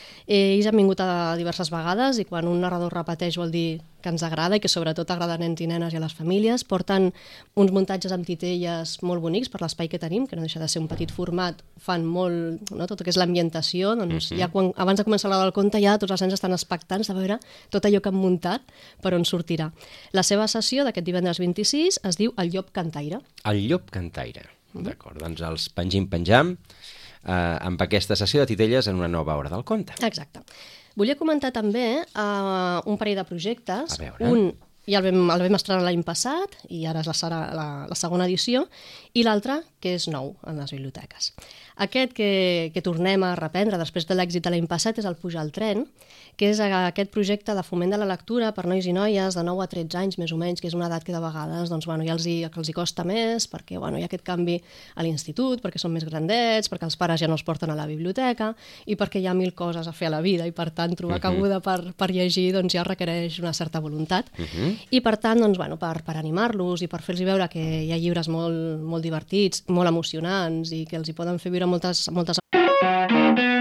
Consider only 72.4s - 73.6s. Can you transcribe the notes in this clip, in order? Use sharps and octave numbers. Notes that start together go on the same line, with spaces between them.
F4 F#4
C#5
F#3
A#3 D#4
B3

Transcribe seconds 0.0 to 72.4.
Eh, ells han vingut a diverses vegades i quan un narrador repeteix vol dir que ens agrada i que sobretot agrada a nens i nenes i a les famílies. Porten uns muntatges amb titelles molt bonics per l'espai que tenim, que no deixa de ser un petit format, fan molt, no, tot el que és l'ambientació, doncs ja quan, abans de començar l'hora del conte ja tots els nens estan expectants de veure tot allò que han muntat per on sortirà. La seva sessió d'aquest divendres 26 es diu El llop cantaire. El llop cantaire. D'acord, doncs els pengim penjam eh, amb aquesta sessió de titelles en una nova hora del conte. Exacte. Volia comentar també uh, un parell de projectes. Un ja el vam, el vam estrenar l'any passat i ara és la, serà la, la segona edició i l'altre que és nou en les biblioteques. Aquest que, que tornem a reprendre després de l'èxit de l'any passat és el Pujar al tren, que és aquest projecte de foment de la lectura per nois i noies de 9 a 13 anys més o menys, que és una edat que de vegades doncs, bueno, ja els hi, els hi costa més perquè bueno, hi ha aquest canvi a l'institut, perquè són més grandets, perquè els pares ja no els porten a la biblioteca i perquè hi ha mil coses a fer a la vida i per tant trobar cabuda per, per llegir doncs, ja requereix una certa voluntat. I per tant, doncs, bueno, per, per animar-los i per fer-los veure que hi ha llibres molt, molt divertits, molt emocionants i que els hi poden fer viure moltes, moltes